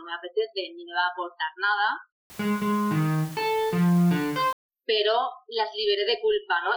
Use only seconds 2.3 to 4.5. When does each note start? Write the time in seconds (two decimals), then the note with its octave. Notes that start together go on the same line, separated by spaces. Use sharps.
2.39 G#3
2.62 G#3
2.91 D#3
3.37 A4
3.73 F3
4.11 D3
4.36 C5